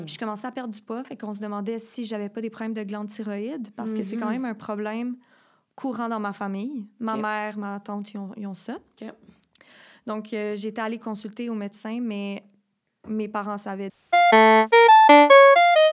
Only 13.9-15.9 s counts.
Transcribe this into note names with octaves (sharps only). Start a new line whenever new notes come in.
F5
A3
A#4
A5
D4
C#5
F5
D#5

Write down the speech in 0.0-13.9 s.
Puis je commençais à perdre du poids. Fait qu'on se demandait si j'avais pas des problèmes de glande thyroïde. Parce que c'est quand mhm. même un problème courant dans ma famille. Ma mère, ma tante, ils ont, ça. Donc, euh, j'étais allée consulter au médecin, mais mes parents savaient